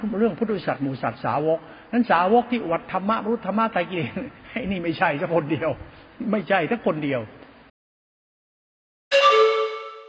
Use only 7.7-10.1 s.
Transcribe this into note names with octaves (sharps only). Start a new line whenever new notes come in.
C#5
D6
A4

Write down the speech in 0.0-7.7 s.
เรื่องพุทธศาสนาหมู่สัตว์สาวกนั้นสาวกที่วัดธรรมะรู้ธรรมะไตรกิเลสไอ้นี่ไม่ใช่สักคนเดียวไม่ใช่สักคนเดียว